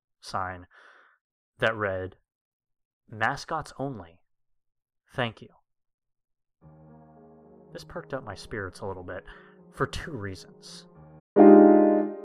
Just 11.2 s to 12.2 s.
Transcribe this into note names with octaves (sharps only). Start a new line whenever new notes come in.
G#3 D4 D#4 F4 G4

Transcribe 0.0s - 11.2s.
sign that read, Mascots only. Thank you. This perked up my spirits a little bit, for two reasons.